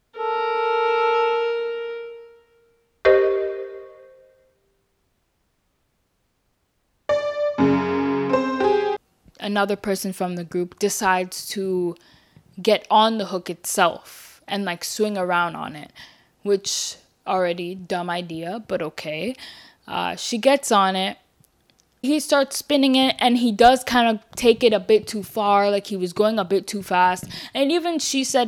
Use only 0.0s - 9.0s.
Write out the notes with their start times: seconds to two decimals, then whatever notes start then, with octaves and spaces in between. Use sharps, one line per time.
0.18 A4 A#4
3.05 G4 A#4 C5 D#5 C#6
7.09 D5
7.58 F#2 C#3
8.29 C4 C5
8.60 G4 G#4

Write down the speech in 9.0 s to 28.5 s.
another person from the group decides to get on the hook itself and like swing around on it, which already dumb idea, but okay. Uh, she gets on it. He starts spinning it and he does kind of take it a bit too far, like he was going a bit too fast. And even she said